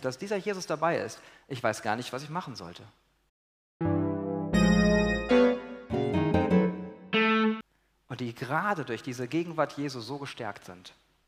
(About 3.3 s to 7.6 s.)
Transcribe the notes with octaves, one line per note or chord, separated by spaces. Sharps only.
G2 E3
A1 F3 G#3 D#5 A#6 D#7
G3 A3 B3 B4 C#5 F5
A#2 C#3 F#4 F5
D#3 G#3 A3 D#4 E4
G#3 C4 D#4 A4 C5 G5
F#3 E4 A4 B4 C5
A3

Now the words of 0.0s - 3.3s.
dass dieser Jesus dabei ist, ich weiß gar nicht, was ich machen sollte.